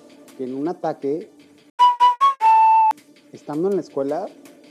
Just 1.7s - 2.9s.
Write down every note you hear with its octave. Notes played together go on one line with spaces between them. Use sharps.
B5
B5
C#6
A5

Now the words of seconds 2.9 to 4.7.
estando en la escuela,